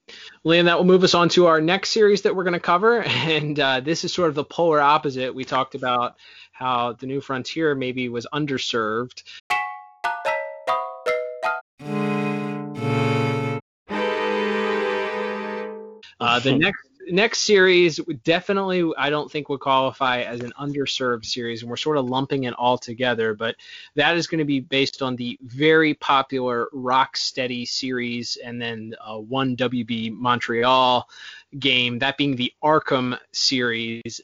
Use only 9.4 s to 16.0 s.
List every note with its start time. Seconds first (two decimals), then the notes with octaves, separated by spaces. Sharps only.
9.50 F#5 G#5 C#6 B6 C#7 E7
10.04 F5 A5 A#5 D6 F#6
10.25 C#5 D#5 A5 A#5 E6 B6
10.67 C5 E5 F#5 B5 C#6 D#6
11.06 B4 D#5 E6 C7
11.43 E5 F#5 A5 D#6 F6
11.84 D3 G#3
12.80 A#2 C#3 A4
13.90 G#3 D#4 G4 A4 B4